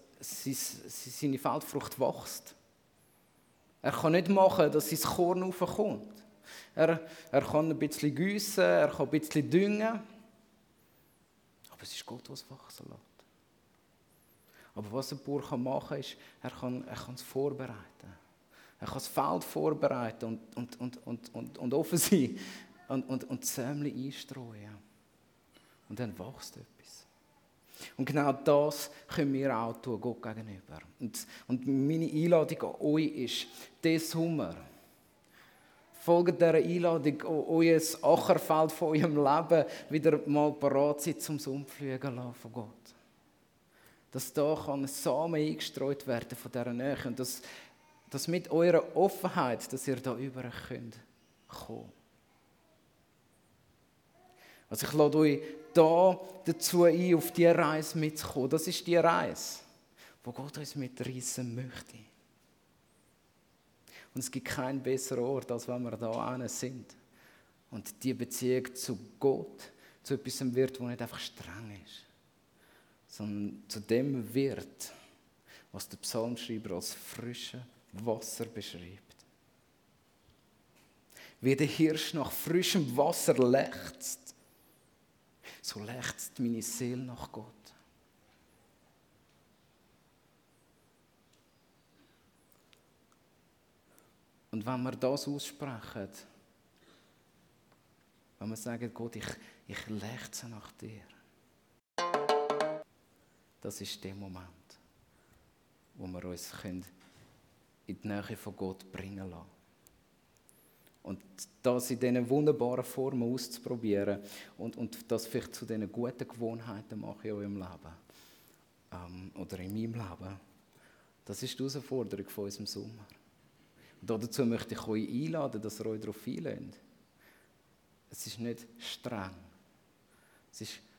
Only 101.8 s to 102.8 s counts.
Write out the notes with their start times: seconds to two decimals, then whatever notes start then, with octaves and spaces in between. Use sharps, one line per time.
101.98 F3
102.14 D3
102.29 D3
102.50 D3
102.60 D#3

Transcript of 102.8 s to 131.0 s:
das ist der Moment, wo wir uns in die Nähe von Gott bringen lassen. Und das in diesen wunderbaren Formen auszuprobieren und, und das vielleicht zu diesen guten Gewohnheiten machen in eurem Leben ähm, oder in meinem Leben, das ist die Herausforderung von unserem Sommer. Und dazu möchte ich euch einladen, dass ihr euch darauf einlehnt. Es ist nicht streng. Es ist